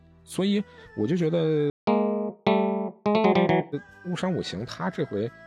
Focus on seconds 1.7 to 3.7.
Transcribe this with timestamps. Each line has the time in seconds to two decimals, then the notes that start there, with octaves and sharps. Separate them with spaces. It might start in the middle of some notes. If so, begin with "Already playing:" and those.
1.87 G#3 A#3
2.47 G3 A3
3.06 G#3
3.15 A3
3.24 F#3 G#3
3.35 F3 G3
3.49 E3 F#3